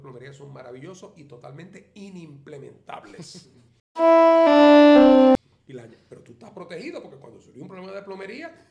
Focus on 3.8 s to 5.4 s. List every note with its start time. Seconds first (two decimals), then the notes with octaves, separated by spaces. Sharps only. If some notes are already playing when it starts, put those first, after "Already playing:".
3.99 E4
4.47 D4
4.96 C4